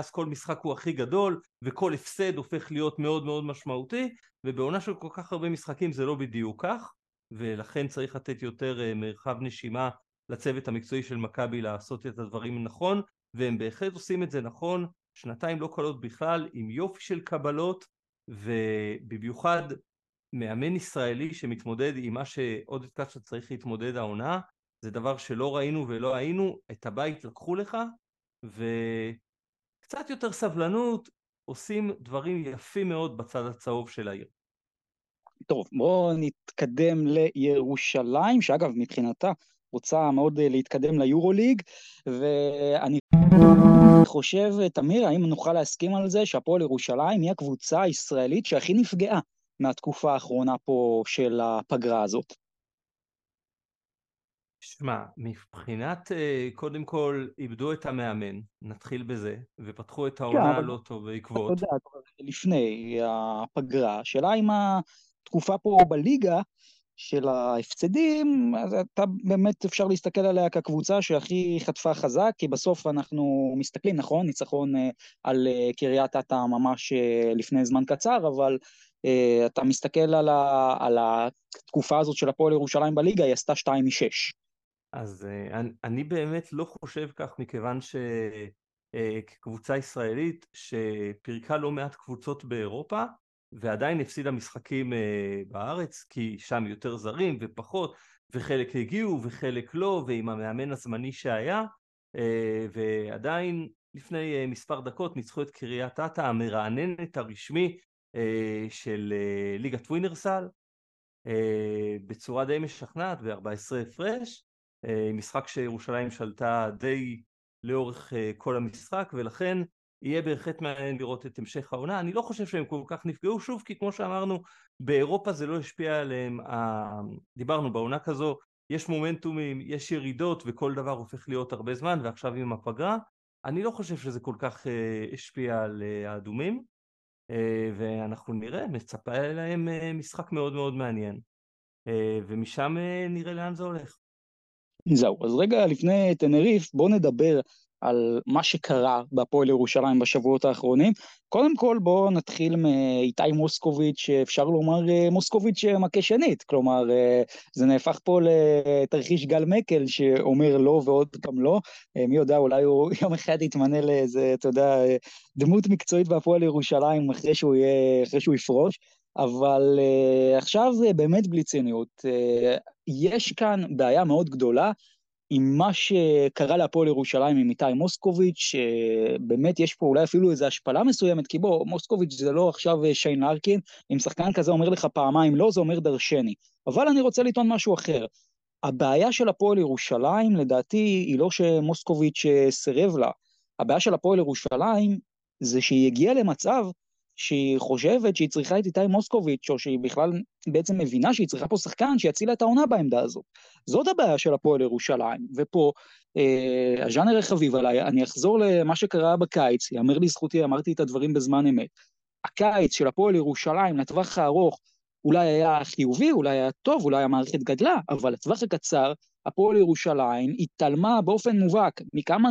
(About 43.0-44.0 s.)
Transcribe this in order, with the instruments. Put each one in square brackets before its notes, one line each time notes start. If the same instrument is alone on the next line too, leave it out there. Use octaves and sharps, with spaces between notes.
[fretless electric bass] E3
F3
[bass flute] E3 [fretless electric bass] F#3
[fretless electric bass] G#3
G3
[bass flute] E3
[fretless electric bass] G#3
A#3
A3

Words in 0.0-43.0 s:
אז כל משחק הוא הכי גדול, וכל הפסד הופך להיות מאוד מאוד משמעותי, ובעונה של כל כך הרבה משחקים זה לא בדיוק כך, ולכן צריך לתת יותר אה, מרחב נשימה לצוות המקצועי של מכבי לעשות את הדברים נכון, והם בהחלט עושים את זה נכון, שנתיים לא קלות בכלל, עם יופי של קבלות, ובמיוחד מאמן ישראלי שמתמודד עם מה שעודד קצ'ה צריך להתמודד העונה, זה דבר שלא ראינו ולא היינו, את הבית לקחו לך, וקצת יותר סבלנות, עושים דברים יפים מאוד בצד הצהוב של העיר. טוב, בואו נתקדם לירושלים, שאגב, מבחינתה רוצה מאוד להתקדם ליורוליג, ואני